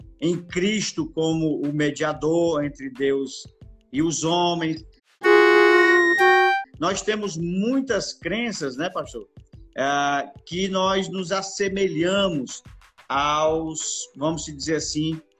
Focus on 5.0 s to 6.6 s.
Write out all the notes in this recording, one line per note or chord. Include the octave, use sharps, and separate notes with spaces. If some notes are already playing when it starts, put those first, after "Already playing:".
F4 F#4 G#4
A#6
F#4 G5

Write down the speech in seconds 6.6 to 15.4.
Nós temos muitas crenças, né, pastor, ah, que nós nos assemelhamos aos, vamos dizer assim,